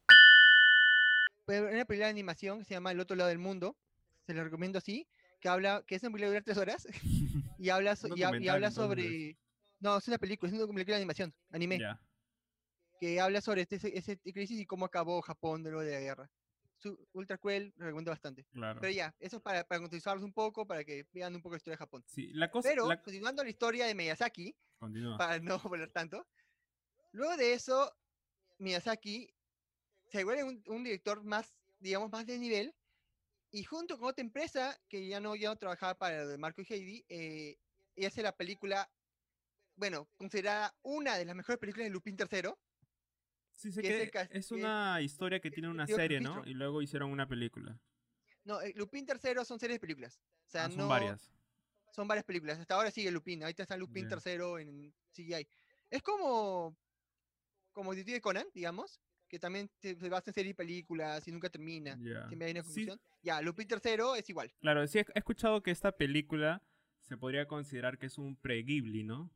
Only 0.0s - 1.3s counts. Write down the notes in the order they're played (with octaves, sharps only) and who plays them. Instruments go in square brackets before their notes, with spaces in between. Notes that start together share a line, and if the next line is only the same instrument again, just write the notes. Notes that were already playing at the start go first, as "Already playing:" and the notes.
[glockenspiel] F#6 A6 F#7 G7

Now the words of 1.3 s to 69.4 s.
pueden ver una película de animación que se llama El otro lado del mundo, se la recomiendo así, que habla, que es una película de tres horas, y habla, y, y habla sobre... No, es una película, es una película de animación, anime, Ya. que habla sobre este, ese, crisis y cómo acabó Japón luego de la guerra. Su, ultra cruel, lo recomiendo bastante. Claro. Pero ya, eso es para, para contextualizarlos un poco, para que vean un poco la historia de Japón. Sí, la cosa. Pero, la- continuando la historia de Miyazaki, Continúa. para no volver tanto. Luego de eso, Miyazaki se vuelve un, un director más, digamos, más de nivel. Y junto con otra empresa, que ya no, ya no trabajaba para lo de Marco y Heidi, eh, y hace la película, bueno, considerada una de las mejores películas de Lupin III. Sí, sé que es que el cas- es que- una historia que tiene una serie, ¿no? Y luego hicieron una película. No, eh, Lupin III son series de películas. O sea, Ah, son no, varias. son varias películas. Hasta ahora sigue Lupin. Ahorita está Lupin Ya. III en CGI. Es como como Detective Conan, digamos, que también se, basa en series y películas y nunca termina. Ya. Siempre hay una Sí, conclusión. Ya, Lupin III es igual. Claro, sí he escuchado que esta película se podría considerar que es un pre-Ghibli, ¿no?